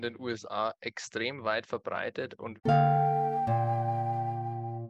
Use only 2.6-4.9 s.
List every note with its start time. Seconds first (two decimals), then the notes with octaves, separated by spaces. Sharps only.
2.65 D3 A#3 A4 F5 G5
3.47 A#2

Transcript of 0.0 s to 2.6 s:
den USA extrem weit verbreitet und